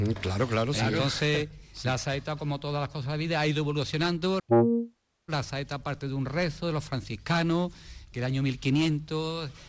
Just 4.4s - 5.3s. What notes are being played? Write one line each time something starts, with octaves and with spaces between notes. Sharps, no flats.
A#2 A#3